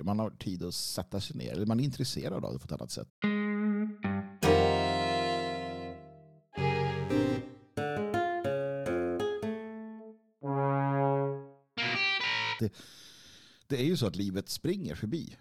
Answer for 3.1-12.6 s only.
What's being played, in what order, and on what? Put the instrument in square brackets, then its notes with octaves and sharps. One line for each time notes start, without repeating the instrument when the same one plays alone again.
[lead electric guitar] G#3
G2
[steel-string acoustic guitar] F2 A#4 F#5 [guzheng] D#3 G3 G#5 [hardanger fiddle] F4 E5
[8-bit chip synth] F#2 [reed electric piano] C#3 [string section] G4 G#4 A#4
[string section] G#1 B2 C5 [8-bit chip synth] C4 G4 [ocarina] D4 [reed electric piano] A#4
[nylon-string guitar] D3
G#3
F4
C#3
F2
G#4
A3
[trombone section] C#3
[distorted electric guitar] B2 A#3
G4
B4 A#5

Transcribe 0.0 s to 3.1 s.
Man har tid att sätta sig ner. Eller Man är intresserad av det på ett annat sätt.